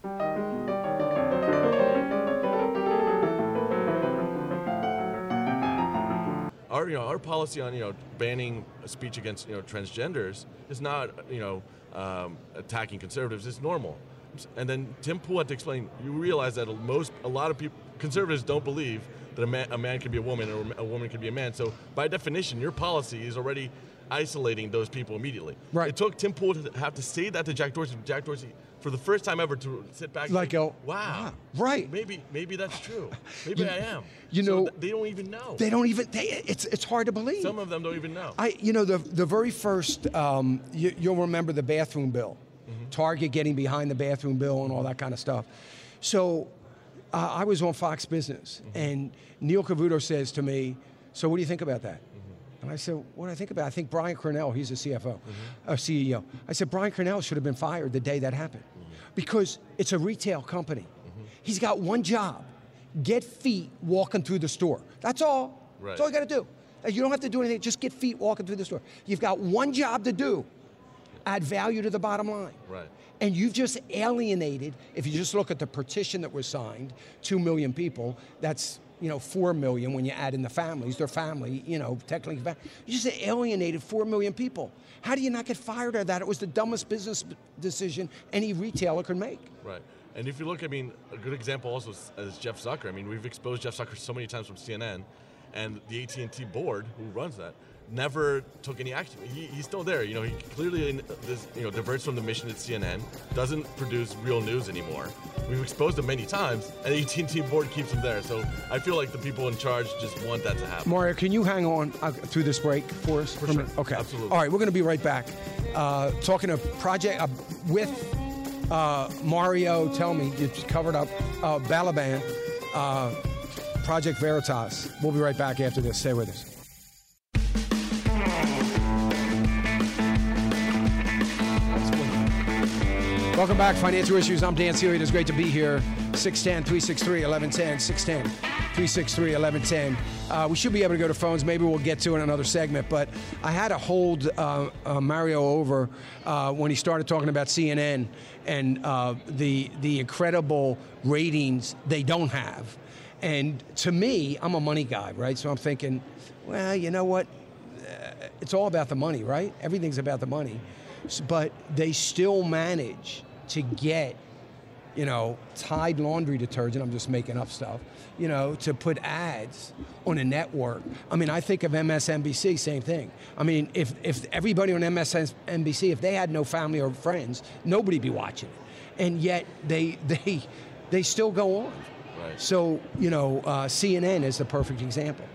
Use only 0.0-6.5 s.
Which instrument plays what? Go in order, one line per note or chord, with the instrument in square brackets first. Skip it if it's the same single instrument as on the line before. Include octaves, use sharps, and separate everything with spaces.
[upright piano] G3
[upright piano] D#3 [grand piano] D#5
[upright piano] G#3
B2
[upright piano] G3 [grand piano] D5
[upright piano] D#3 [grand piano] C#5
[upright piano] D3 [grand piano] D5
[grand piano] D5
[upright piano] F2 [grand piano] C#5
[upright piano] F#3 [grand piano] C5
[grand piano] D#5
[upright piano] D3 [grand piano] D5
[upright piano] A#3 [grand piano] C5
[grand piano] C#5
[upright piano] G3 [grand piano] C5
[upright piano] C#4
[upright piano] G#3 [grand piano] D5
[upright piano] C4 [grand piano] C#5
[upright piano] G3 [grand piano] B4
[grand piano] A4
[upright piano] C4 [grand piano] A#4
[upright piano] G3 [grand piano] G4
[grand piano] A4
[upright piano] A#3 [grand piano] G#4
[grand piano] A4
[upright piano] F#3 [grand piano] G#4
[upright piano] E3 [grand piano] A4
[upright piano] A2 [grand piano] A4
[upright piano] A#3 [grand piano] B4
[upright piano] F#3 [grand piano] C5
[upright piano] E3 [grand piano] B4
[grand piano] C5
[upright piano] C3 [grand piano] B4
[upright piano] F3
D3
[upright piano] F3 [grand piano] C5
[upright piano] A2 [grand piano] F5
[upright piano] A3 [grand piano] F#5
[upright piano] F#3
F#3
[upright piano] A#2 [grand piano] F#5
[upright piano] C3 [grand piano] G5
[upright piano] F2 [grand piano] G#5
[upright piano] F3 [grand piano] A#5
[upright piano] A2 [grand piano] A#5
[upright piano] F3
D3